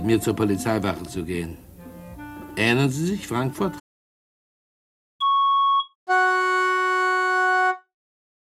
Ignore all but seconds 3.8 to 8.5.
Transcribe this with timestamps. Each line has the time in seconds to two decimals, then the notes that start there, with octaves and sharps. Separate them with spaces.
5.21 C#6
6.09 F#4 F#5